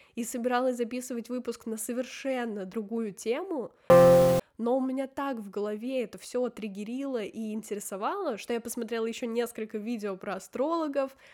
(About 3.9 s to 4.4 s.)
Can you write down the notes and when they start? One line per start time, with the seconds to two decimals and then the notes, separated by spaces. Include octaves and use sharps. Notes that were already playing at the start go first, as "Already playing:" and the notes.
Already playing: C3 F3 C4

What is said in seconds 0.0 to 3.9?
и собиралась записывать выпуск на совершенно другую тему,